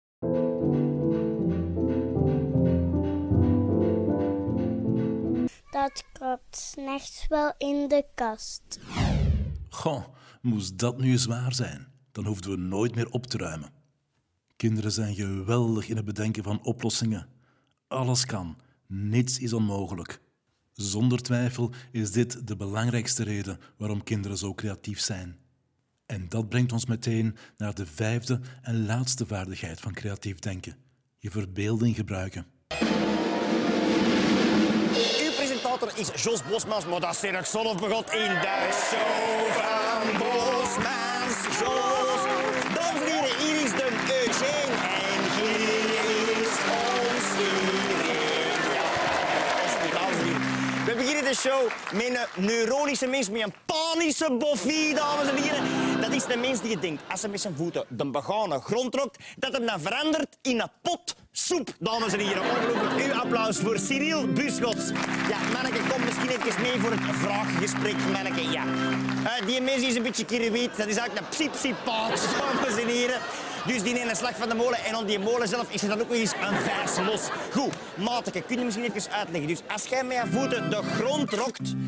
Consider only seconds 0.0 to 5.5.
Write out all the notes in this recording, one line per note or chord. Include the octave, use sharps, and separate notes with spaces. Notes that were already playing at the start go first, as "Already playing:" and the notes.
E3 B3 E4 A4 C5
D3 G3 B3 E4
E3 A3 E4 B4
F2 E3 G3
B2 G3 C4 E4 A4
E2 D3 G3 C4 G4
F2 C3 G3
G3 D4 G4
G2 E3 B3
F3 A3 E4 G4 B4
G3 D4 F4 B4
A2 F3 C4
C3 E3 A3
B2 B3 E4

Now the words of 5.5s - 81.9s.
Dat kropt s'nachts wel in de kast. Goh, moest dat nu zwaar zijn? Dan hoefden we nooit meer op te ruimen. Kinderen zijn geweldig in het bedenken van oplossingen. Alles kan, niets is onmogelijk. Zonder twijfel is dit de belangrijkste reden waarom kinderen zo creatief zijn. En dat brengt ons meteen naar de vijfde en laatste vaardigheid van creatief denken: je verbeelding gebruiken. Uw presentator is Jos Bosmans, maar dat is of begot in de show van Bosmans. Jos, show een neuronische mens, met een panische boffie, dames en heren. Dat is de mens die je denkt, als hij met zijn voeten de begane grond trokt, dat hem dan verandert in een pot soep, dames en heren. Ongelooflijk. Uw applaus voor Cyril Buschots. Ja, manneke, kom misschien even mee voor het vraaggesprek, manneke. Ja. Eh, die mens is een beetje kiriwiet. Dat is eigenlijk een psypsypaat, dames en heren. Dus die neemt een slag van de molen en op die molen zelf is er dan ook nog eens een vers los. Goed, mateke, kun je misschien even uitleggen? Dus als jij met je voeten de grond rokt,